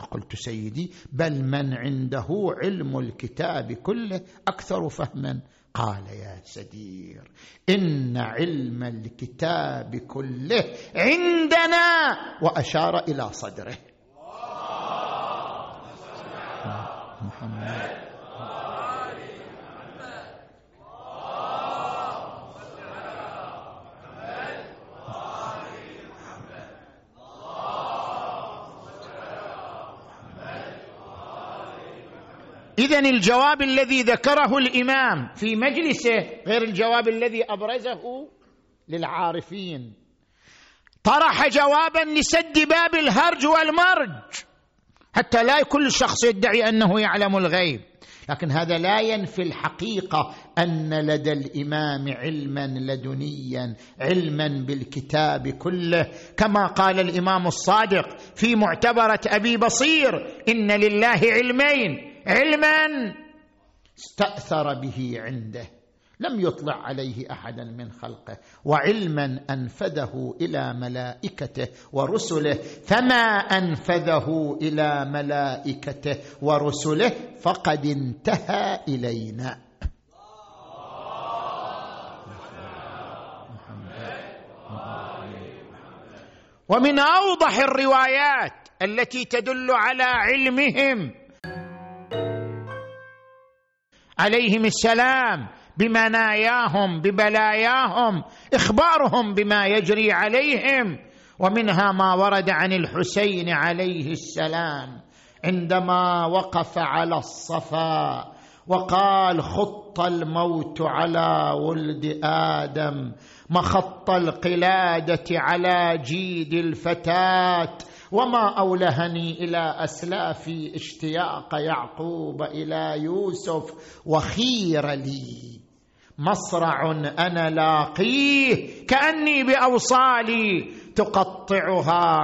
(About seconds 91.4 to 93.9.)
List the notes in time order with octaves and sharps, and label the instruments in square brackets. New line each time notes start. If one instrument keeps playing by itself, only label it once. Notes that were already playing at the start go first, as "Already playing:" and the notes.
[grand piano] F#2 F3 [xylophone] G#6
[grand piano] A2 D3 F#3 [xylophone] A#4 E5
[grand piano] C5 C#6 G6